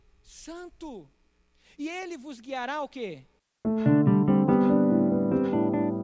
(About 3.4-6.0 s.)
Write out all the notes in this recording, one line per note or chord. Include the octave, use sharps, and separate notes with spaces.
A3
D3 D4
D3 G3
G3 C4
G3 B3
D4
A2
B3
G3 C4
A2 D4
A2 D4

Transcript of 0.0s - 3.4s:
Santo. E ele vos guiará o quê?